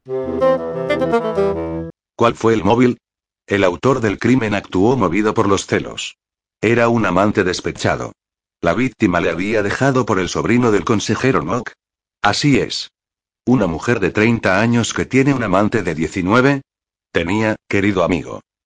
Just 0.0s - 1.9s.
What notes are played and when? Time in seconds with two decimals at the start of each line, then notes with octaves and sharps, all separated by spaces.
0.09 C3
0.25 E2
0.41 E2 C4
0.57 E3
0.72 C3
0.88 E2 D4
1.00 C4
1.04 E3
1.12 A#3
1.19 E3 A3
1.36 E2 G3
1.52 E2
1.67 E3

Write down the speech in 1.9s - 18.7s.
¿Cuál fue el móvil? El autor del crimen actuó movido por los celos. Era un amante despechado. La víctima le había dejado por el sobrino del consejero Mock. Así es. Una mujer de 30 años que tiene un amante de 19. Tenía, querido amigo.